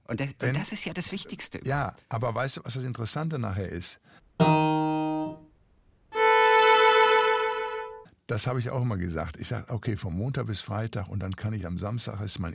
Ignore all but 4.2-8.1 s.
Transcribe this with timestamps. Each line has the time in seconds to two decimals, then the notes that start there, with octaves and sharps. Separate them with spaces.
4.40 D#3
6.14 A4 B4